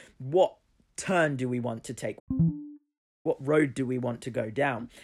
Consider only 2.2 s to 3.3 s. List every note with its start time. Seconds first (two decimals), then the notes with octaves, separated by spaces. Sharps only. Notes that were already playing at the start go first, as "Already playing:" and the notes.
2.30 C4
2.39 E3
2.48 D4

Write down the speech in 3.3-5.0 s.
What road do we want to go down?